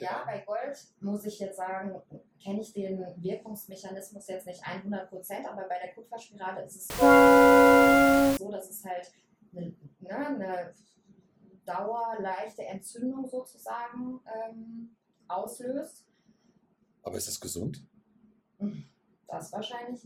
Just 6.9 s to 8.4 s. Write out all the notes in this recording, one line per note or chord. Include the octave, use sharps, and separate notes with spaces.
C#4 B4 F5